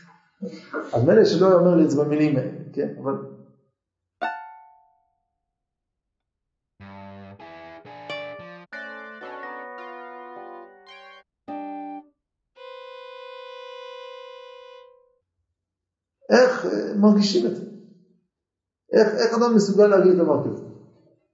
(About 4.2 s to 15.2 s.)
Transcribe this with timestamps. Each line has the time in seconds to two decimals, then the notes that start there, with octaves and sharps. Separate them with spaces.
4.22 F5 F#5 A5
6.80 G2
7.40 E4 G#4
7.86 D4 G#4
8.10 D5
8.39 F3
8.73 A3 C#4 C5 D5 F#6 A6 A#6
9.21 B2 C#4 D4 F#4 A4 C#5
9.43 B3 B4 A#5 A#6
9.78 F4
10.36 G3 F#5
10.87 C#5 G5 C6
11.48 G3 D4 D#5 G5
12.57 B4 C5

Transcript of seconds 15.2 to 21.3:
איך אה, מרגישים את זה? איך, איך אדם מסוגל להגיד דבר כזה?